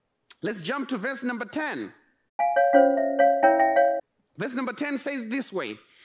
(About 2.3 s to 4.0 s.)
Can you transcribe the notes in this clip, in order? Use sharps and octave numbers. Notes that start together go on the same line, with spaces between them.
F5 G#5
C#5 F5
C#4 F4 C5 C#5 F5
E5
C#5 F5
E4 A#4 C#5 E5 G5
E5 G5
C#5 F5